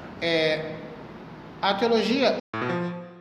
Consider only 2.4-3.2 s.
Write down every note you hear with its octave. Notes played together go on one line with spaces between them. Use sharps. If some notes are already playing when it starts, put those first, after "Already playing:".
A2
B2
F3